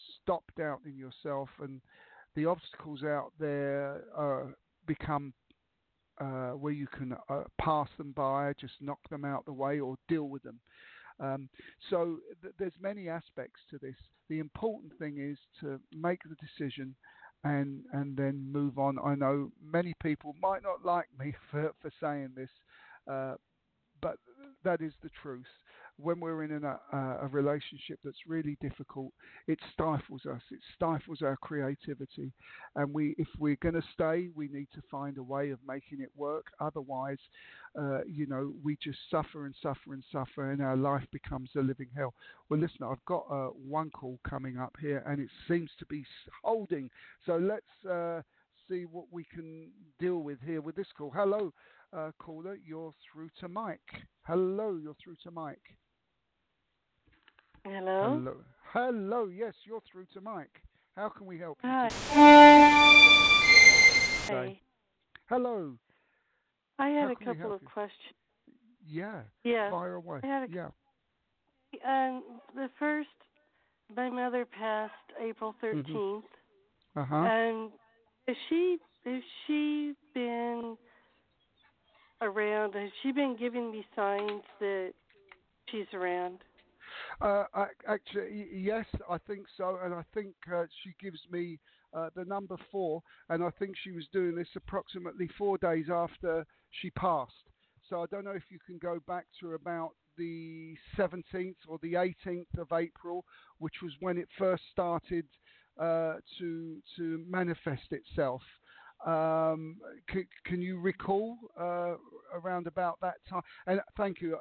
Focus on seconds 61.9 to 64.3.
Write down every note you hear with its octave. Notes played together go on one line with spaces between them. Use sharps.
D4
D6
C7